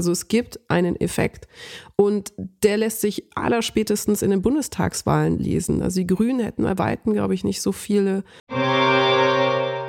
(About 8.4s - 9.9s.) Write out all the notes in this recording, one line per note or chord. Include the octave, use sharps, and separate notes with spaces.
C3 A#4 C5 C#5 D6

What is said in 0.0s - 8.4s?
Also es gibt einen Effekt und der lässt sich allerspätestens in den Bundestagswahlen lesen. Also die Grünen hätten bei Weitem, glaube ich, nicht so viele